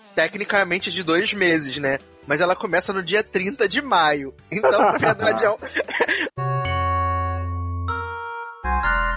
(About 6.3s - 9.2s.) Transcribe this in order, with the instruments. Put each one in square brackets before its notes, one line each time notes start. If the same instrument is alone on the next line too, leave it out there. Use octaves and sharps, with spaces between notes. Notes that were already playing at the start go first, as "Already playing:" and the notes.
[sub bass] C3 [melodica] F#4 C#5
[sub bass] F2 [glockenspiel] C#6 C#7 F#7
[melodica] A#4 [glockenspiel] E6
[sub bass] B1 [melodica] F#4 C5 G#5
[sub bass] E1 [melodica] D5 A#5 C6 [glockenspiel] F6 F#6